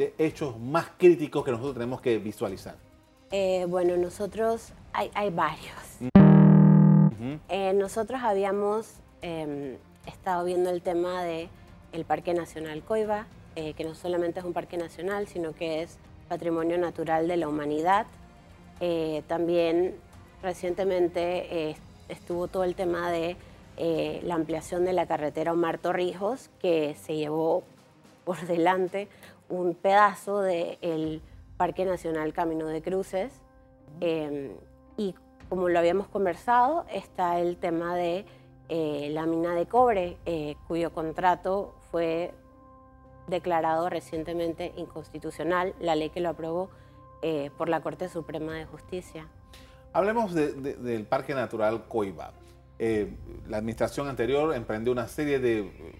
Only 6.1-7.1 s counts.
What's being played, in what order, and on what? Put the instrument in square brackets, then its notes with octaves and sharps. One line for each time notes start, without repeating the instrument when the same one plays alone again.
[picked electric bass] D#3 G3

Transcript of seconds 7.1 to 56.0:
Eh, nosotros habíamos em, estado viendo el tema del el Parque Nacional Coiba, eh, que no solamente es un parque nacional, sino que es patrimonio natural de la humanidad. también recientemente estuvo todo el tema de la ampliación de la carretera Omar Torrijos, que se llevó por delante un pedazo del Parque Nacional Camino de Cruces. Em, y como lo habíamos conversado, está el tema de eh, la mina de cobre, eh, cuyo contrato fue declarado recientemente inconstitucional, la ley que lo aprobó eh, por la Corte Suprema de Justicia. Hablemos del Parque Natural Coiba. la administración anterior emprendió una serie de